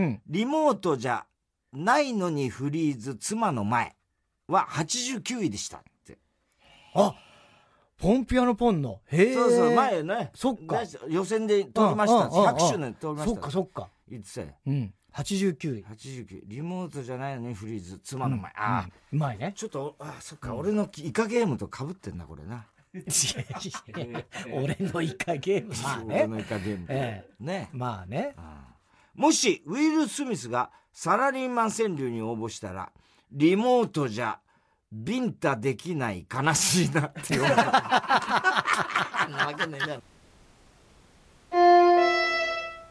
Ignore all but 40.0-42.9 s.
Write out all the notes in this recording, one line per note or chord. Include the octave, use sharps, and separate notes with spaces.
F4
E5